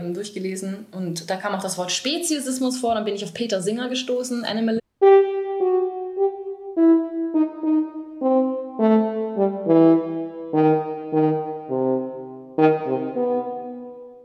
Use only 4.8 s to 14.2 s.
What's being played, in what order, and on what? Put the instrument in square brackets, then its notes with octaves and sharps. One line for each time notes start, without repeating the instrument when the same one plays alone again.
[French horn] G4
F#4
G4
E4
D#4
D#4
C4
A3
G3
E3
D#3
D#3
C3
D#3
C3
B3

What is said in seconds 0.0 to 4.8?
eben durchgelesen. Und da kam auch das Wort Speziesismus vor. Dann bin ich auf Peter Singer gestoßen, Animal mhm.